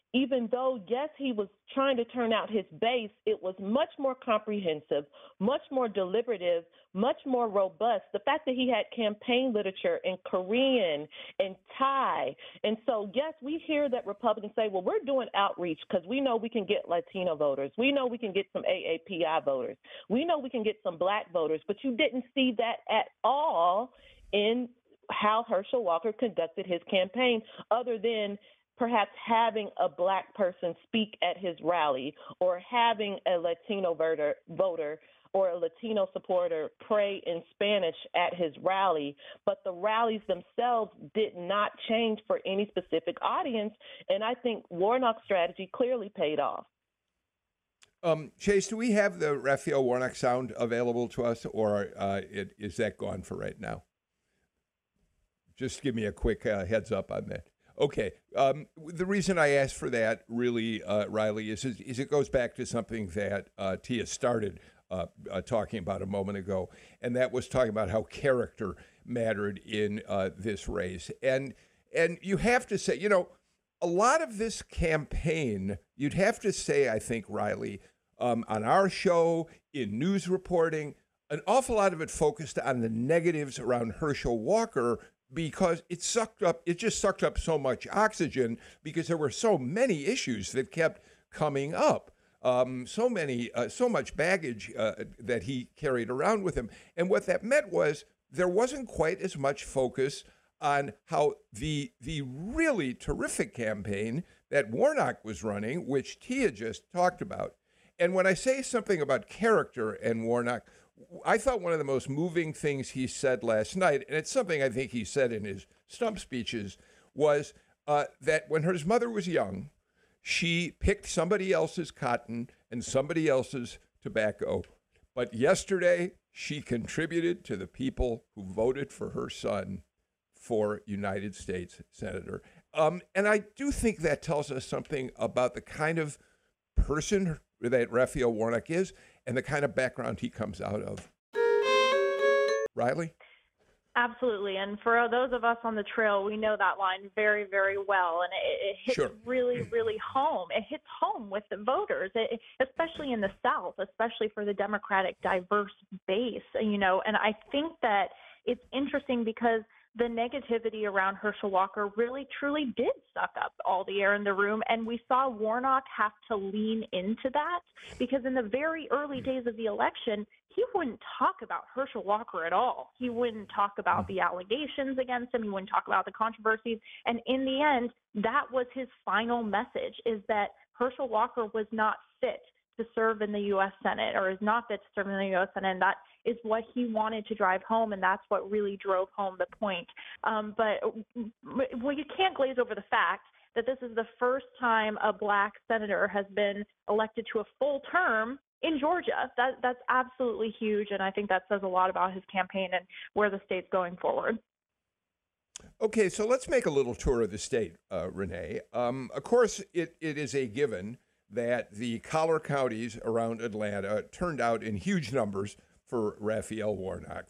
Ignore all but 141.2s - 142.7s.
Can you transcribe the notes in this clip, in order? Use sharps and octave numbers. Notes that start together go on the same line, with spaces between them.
G#4 A#4
C5
G4 C#5
G#4 C#5
A4